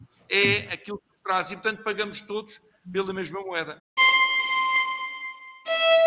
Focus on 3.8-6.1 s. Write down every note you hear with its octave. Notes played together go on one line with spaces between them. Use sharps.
C6
C6
E5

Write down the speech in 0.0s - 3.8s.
é aquilo que nos traz e, portanto, pagamos todos pela mesma moeda.